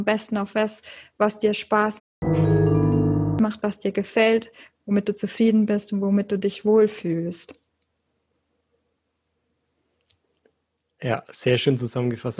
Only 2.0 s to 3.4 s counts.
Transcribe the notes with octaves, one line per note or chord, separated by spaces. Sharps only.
G#1 G#2 E3 B4
A4
G#4
A4
D4
B3
A4
D4